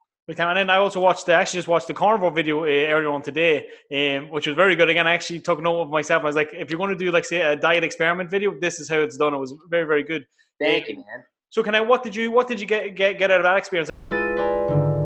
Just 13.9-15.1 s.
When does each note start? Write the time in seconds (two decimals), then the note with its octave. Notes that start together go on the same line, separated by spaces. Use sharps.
14.11 G#3 E4 F4 B4 A6 D#7
14.37 B4 C5 D5 G#5 A#5
14.68 G#2 D3 D#3